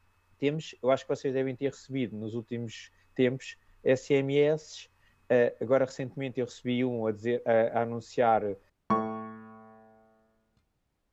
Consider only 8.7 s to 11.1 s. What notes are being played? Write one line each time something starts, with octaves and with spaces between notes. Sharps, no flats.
A2 C#6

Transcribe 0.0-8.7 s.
temos, eu acho que vocês devem ter recebido nos últimos tempos SMS. Uh, agora, recentemente, eu recebi um a, dizer, a, anunciar